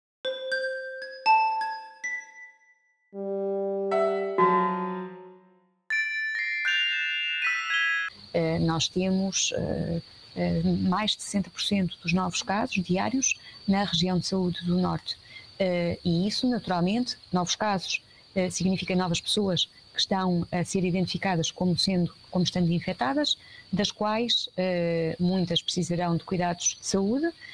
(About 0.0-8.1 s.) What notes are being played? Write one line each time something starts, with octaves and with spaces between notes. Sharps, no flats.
C5
G6
G#6
A5
G#6
B6
G3
E5 F#5
F3 F#3 F#4
A6 D7
A#6 C7
F#6 G6 A6 F7
E7
E6 B6 D#7
G#6 G7